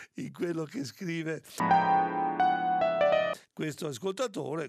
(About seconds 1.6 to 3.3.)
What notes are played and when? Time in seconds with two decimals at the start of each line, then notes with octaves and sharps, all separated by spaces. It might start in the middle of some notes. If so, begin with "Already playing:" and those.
Already playing: A2 F3 G#3 B3 D4 A#5 B5
1.71 G5
2.40 F#5
2.81 E5
3.01 D5
3.12 D#5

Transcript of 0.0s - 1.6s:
in quello che scrive